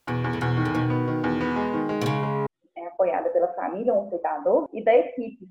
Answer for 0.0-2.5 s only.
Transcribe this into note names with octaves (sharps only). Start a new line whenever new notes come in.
E2 B2
E2
A2
E2 B2
D#3
A2
B2 D#3
B3
D#3
E2
B3
G#3
D#3
G#3
B2
C#3 G#3
G#3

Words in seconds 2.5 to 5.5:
é apoiada pela família ou um cuidador, e da equipe.